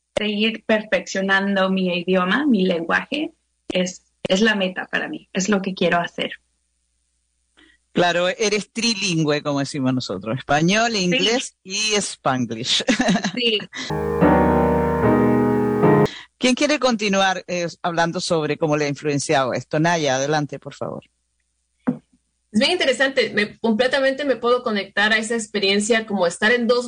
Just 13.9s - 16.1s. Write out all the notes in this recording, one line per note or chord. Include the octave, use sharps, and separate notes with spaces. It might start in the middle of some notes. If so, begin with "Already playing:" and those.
Already playing: D#2 D#3 G#3
D#2 D#3 F#3 B3 D4
B2 G#3 D#4
D3 F3 G#3 D#4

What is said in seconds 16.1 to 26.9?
¿Quién quiere continuar eh, hablando sobre cómo le ha influenciado esto? Naya, adelante, por favor. Es bien interesante, me, completamente me puedo conectar a esa experiencia como estar en dos